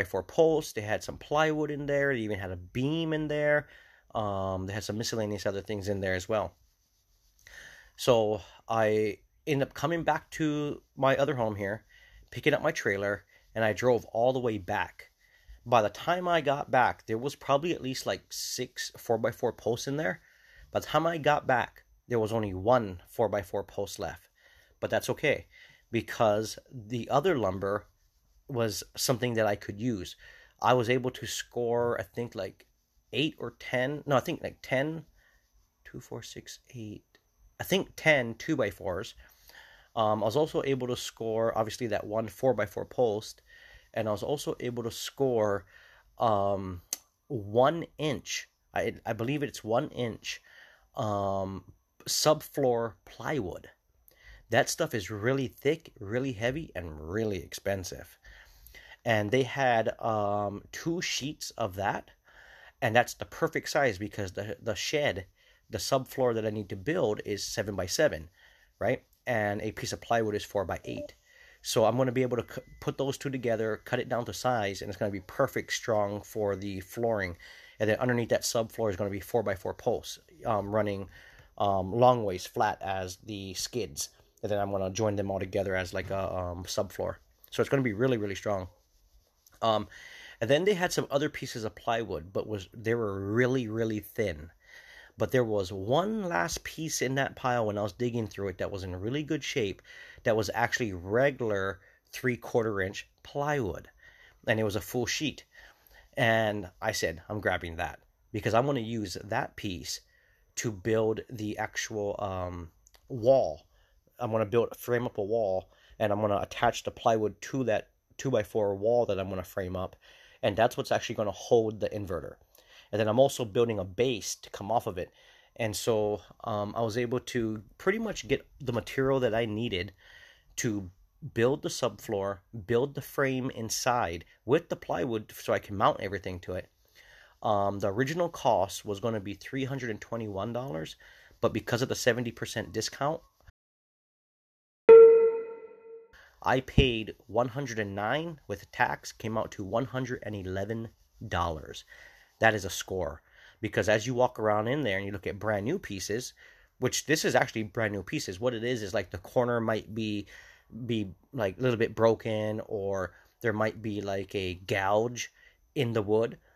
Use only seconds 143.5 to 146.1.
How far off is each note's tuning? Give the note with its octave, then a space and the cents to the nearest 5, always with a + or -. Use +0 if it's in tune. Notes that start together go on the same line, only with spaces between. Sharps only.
A#4 -45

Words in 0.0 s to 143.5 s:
four posts. They had some plywood in there. They even had a beam in there. Um, they had some miscellaneous other things in there as well. So I ended up coming back to my other home here, picking up my trailer, and I drove all the way back. By the time I got back, there was probably at least like six 4x4 posts in there. By the time I got back, there was only one 4x4 post left. But that's okay because the other lumber was something that I could use. I was able to score, I think, like eight or 10. No, I think like 10, 2, 4, 6, 8. I think 10 2 by 4s um, I was also able to score, obviously, that one 4x4 post. And I was also able to score um, one inch, I, I believe it's one inch um, subfloor plywood. That stuff is really thick, really heavy, and really expensive. And they had um, two sheets of that. And that's the perfect size because the, the shed, the subfloor that I need to build is 7 by 7 right? and a piece of plywood is 4 by 8 so I'm going to be able to put those two together, cut it down to size, and it's going to be perfect strong for the flooring. And then underneath that subfloor is going to be 4 by 4 posts um, running um, long ways flat as the skids. And then I'm going to join them all together as like a um, subfloor. So it's going to be really, really strong. Um, and then they had some other pieces of plywood, but was they were really, really thin. But there was one last piece in that pile when I was digging through it that was in really good shape that was actually regular three quarter inch plywood. And it was a full sheet. And I said, I'm grabbing that because I'm going to use that piece to build the actual um, wall. I'm going to build, frame up a wall, and I'm going to attach the plywood to that 2x4 wall that I'm going to frame up. And that's what's actually going to hold the inverter and then I'm also building a base to come off of it. And so um, I was able to pretty much get the material that I needed to build the subfloor, build the frame inside with the plywood so I can mount everything to it. Um, the original cost was going to be $321, but because of the 70% discount,